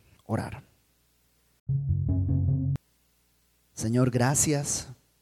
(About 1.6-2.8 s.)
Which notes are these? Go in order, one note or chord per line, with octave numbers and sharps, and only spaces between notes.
C#3
F#2
F#2 C#4
C#3 C#4
C#3 C4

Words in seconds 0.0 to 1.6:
orar.